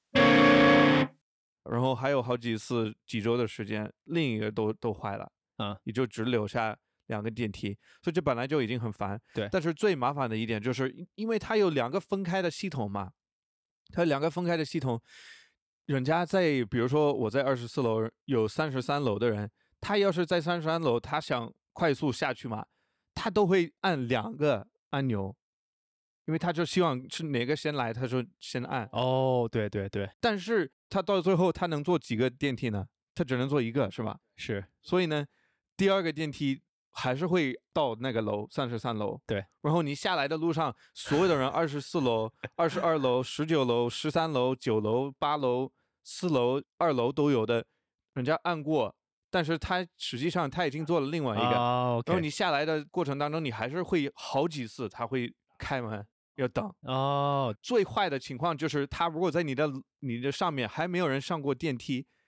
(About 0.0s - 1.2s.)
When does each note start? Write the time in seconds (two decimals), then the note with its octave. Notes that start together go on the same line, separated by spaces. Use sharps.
0.16 D3 A#3 C4 D4 C#5